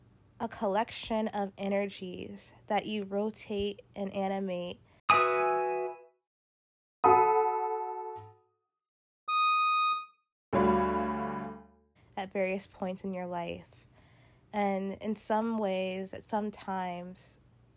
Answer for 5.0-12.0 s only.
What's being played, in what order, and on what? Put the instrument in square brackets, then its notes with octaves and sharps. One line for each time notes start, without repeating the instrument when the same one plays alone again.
[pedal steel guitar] F#4 B4 E5 G#5 D#6
[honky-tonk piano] F#4 A4 F#5 B5 D#6
[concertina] D#6
[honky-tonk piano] D2 G3 F#4 C#5 F5 B5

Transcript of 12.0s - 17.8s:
at various points in your life. And in some ways, at some times,